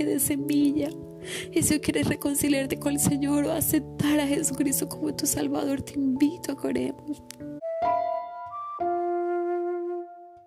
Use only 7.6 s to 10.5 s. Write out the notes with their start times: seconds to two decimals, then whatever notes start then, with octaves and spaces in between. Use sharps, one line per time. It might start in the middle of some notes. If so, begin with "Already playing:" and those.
7.62 E5
7.82 F5 B5
8.51 D6
8.80 F4 F5